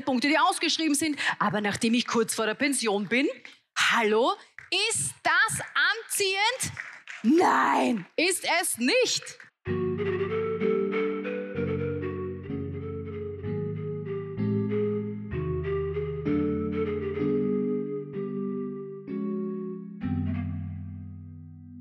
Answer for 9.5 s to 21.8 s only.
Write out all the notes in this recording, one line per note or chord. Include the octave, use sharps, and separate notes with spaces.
G2 D3 F3 A#3 F#4
G#4
G4
F#4
G4
A4
G3 A#3 D4 G4 A4
A4
B4
F#2 C#3 F#3 A#3 D4 A#4
A4
A#4
F#4
G4
F#2 C#3 E3 A3 C#4 G#4
G#4
A4
A4
G#4
G4
G#2 D#3 F#3 A#3 G#4
G#4
G4
A2 E3 G#3 C4 G4
G#4
E2 C3 D#3 F#4
G4
G#4
F2 D3 F#3 A3 D4 A4
A4
G#4
G4
G#4
D3 G3 B3 D4
D3 G3 B3 G4
F3 G#3 C#4 F#4
F#2 D#3 G3 B3 C4
A3
A#3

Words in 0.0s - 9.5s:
Punkte, die ausgeschrieben sind, aber nachdem ich kurz vor der Pension bin, hallo, ist das anziehend? Nein, ist es nicht.